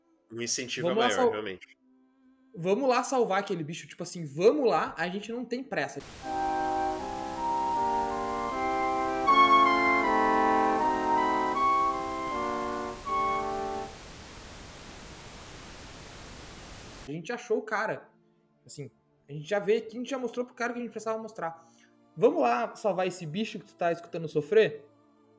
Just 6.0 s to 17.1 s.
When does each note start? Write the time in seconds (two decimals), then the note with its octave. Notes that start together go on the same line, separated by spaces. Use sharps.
6.24 C4 D#4 F#4 G5
6.99 G3 C4 E4 G4 G#5
7.37 A#5
7.75 A#3 D4 G4
8.13 C6
8.51 C4 E4 G4
9.27 A3 C#4 F4 C#6
9.65 C6
10.03 A3 C4 D#4 G4 B5
10.79 A3 C4 D#4 F#4 A#5
11.17 B5
11.55 C4 E4 G4 C#6
11.93 C6
12.31 A#3 D4 F#4
13.07 A3 D4 G4 C#6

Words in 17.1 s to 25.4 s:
A gente achou o cara. Assim, a gente já vê, a gente já mostrou pro cara que a gente precisava mostrar. Vamos lá salvar esse bicho que tu tá escutando sofrer?